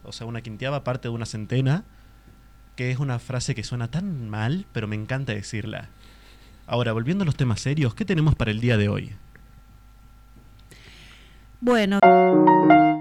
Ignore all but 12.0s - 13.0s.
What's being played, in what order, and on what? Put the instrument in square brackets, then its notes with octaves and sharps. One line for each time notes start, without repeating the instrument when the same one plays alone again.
[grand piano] F#3 F5
D#3
A#5
D#3
F5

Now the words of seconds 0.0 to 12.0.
o sea, una quinteava parte de una centena, que es una frase que suena tan mal, pero me encanta decirla. Ahora, volviendo a los temas serios, ¿qué tenemos para el día de hoy? Bueno,